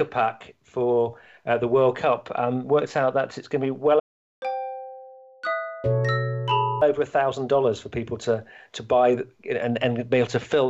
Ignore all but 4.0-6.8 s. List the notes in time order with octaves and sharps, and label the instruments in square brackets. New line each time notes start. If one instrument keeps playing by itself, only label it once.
[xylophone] C5 G5
E5 D#6 F#6
[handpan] B2 A4 C#5
[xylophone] E6 A#6
G#4 A5 B5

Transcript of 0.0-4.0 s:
pack for uh, the World Cup, um, worked out that it's going to be well